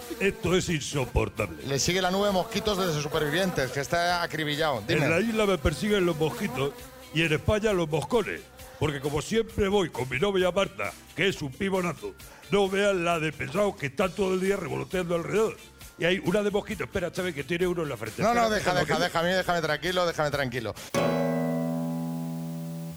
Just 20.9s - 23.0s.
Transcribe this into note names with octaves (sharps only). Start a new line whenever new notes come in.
E2 A#3 C#5 E5